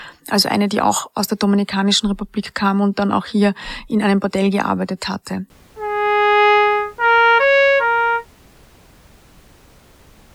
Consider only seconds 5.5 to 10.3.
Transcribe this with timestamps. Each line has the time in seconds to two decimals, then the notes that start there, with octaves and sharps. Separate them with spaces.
5.79 G#4
7.00 A#4
7.40 C#5
7.80 A#4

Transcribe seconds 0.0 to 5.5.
Also eine, die auch aus der Dominikanischen Republik kam und dann auch hier in einem Bordell gearbeitet hatte.